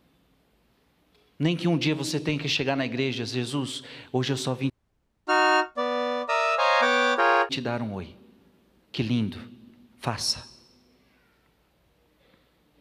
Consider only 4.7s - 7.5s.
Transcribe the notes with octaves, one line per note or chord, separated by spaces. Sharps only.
D#4 F#4 F6
B3 D5
A#4 D5 E5 A#5 D#6 E6
C5 C#5 D#5 F5 G#5 A#5
B3 C#5 F#5 G5 D6
F4 G#4 A#4 C#5 G5